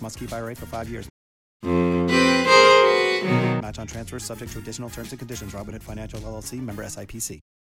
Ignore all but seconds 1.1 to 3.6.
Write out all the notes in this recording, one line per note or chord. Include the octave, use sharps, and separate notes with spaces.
F2
C4 G4 B4
G#4 A#4 C5
F#4 B4
B2 D#3 F#3